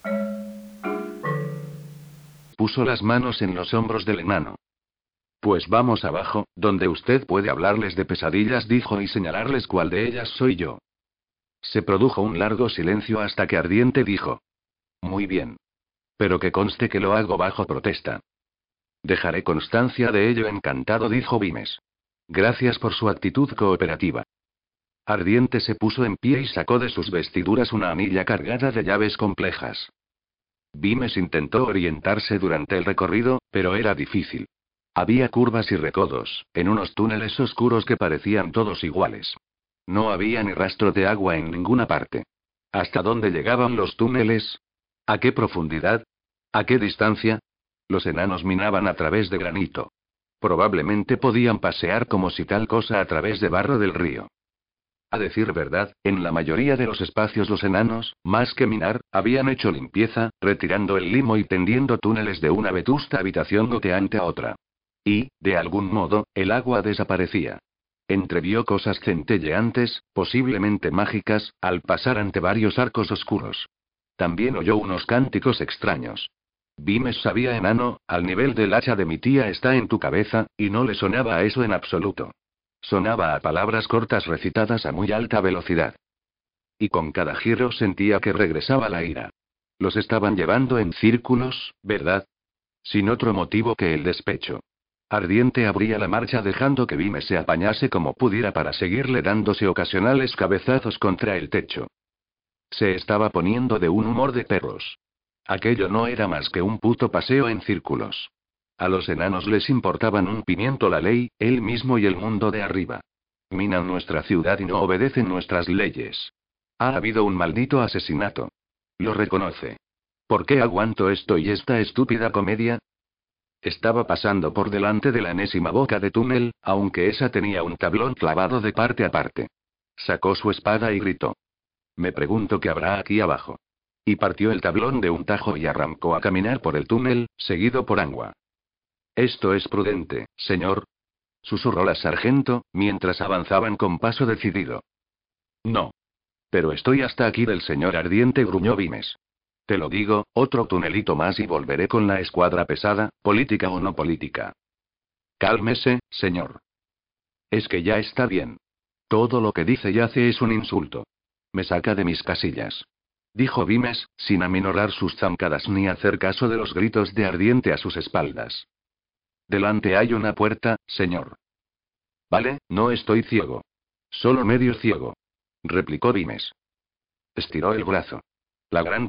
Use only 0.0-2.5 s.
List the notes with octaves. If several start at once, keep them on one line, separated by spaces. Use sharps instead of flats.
G3 G#3 C#5
G3 A3 D4 D#4 F4 G#4
D3 E3 F3 A4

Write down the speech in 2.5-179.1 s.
puso las manos en los hombros del enano. Pues vamos abajo, donde usted puede hablarles de pesadillas, dijo y señalarles cuál de ellas soy yo. Se produjo un largo silencio hasta que Ardiente dijo. Muy bien. Pero que conste que lo hago bajo protesta. Dejaré constancia de ello encantado, dijo Vimes. Gracias por su actitud cooperativa. Ardiente se puso en pie y sacó de sus vestiduras una anilla cargada de llaves complejas. Vimes intentó orientarse durante el recorrido, pero era difícil. Había curvas y recodos, en unos túneles oscuros que parecían todos iguales. No había ni rastro de agua en ninguna parte. ¿Hasta dónde llegaban los túneles? ¿A qué profundidad? ¿A qué distancia? Los enanos minaban a través de granito. Probablemente podían pasear como si tal cosa a través de barro del río. A decir verdad, en la mayoría de los espacios los enanos, más que minar, habían hecho limpieza, retirando el limo y tendiendo túneles de una vetusta habitación goteante a otra. Y, de algún modo, el agua desaparecía. Entrevió cosas centelleantes, posiblemente mágicas, al pasar ante varios arcos oscuros. También oyó unos cánticos extraños. Vimes sabía enano, al nivel del hacha de mi tía está en tu cabeza, y no le sonaba a eso en absoluto. Sonaba a palabras cortas recitadas a muy alta velocidad. Y con cada giro sentía que regresaba la ira. Los estaban llevando en círculos, ¿verdad? Sin otro motivo que el despecho. Ardiente abría la marcha dejando que Vime se apañase como pudiera para seguirle dándose ocasionales cabezazos contra el techo. Se estaba poniendo de un humor de perros. Aquello no era más que un puto paseo en círculos. A los enanos les importaban un pimiento la ley, él mismo y el mundo de arriba. Minan nuestra ciudad y no obedecen nuestras leyes. Ha habido un maldito asesinato. Lo reconoce. ¿Por qué aguanto esto y esta estúpida comedia? Estaba pasando por delante de la enésima boca de túnel, aunque esa tenía un tablón clavado de parte a parte. Sacó su espada y gritó. Me pregunto qué habrá aquí abajo. Y partió el tablón de un tajo y arrancó a caminar por el túnel, seguido por Angua. Esto es prudente, señor. Susurró la sargento, mientras avanzaban con paso decidido. No. Pero estoy hasta aquí del señor ardiente, gruñó Vimes. Te lo digo, otro tunelito más y volveré con la escuadra pesada, política o no política. Cálmese, señor. Es que ya está bien. Todo lo que dice y hace es un insulto. Me saca de mis casillas. Dijo Vimes, sin aminorar sus zancadas ni hacer caso de los gritos de ardiente a sus espaldas. Delante hay una puerta, señor. Vale, no estoy ciego. Solo medio ciego. Replicó Vimes. Estiró el brazo. La gran